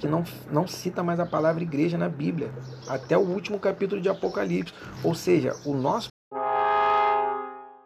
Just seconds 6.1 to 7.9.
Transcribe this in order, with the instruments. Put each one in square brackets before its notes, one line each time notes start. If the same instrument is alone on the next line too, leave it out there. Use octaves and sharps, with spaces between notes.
[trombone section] C3 G4 G#4